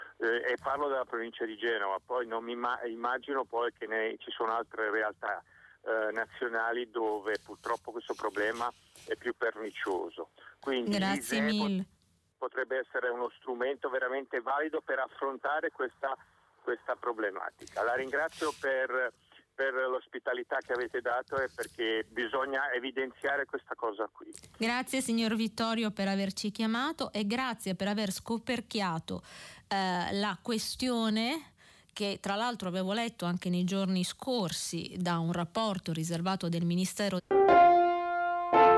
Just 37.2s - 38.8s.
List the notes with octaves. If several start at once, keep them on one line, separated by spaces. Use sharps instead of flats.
G4
F4
F4 A4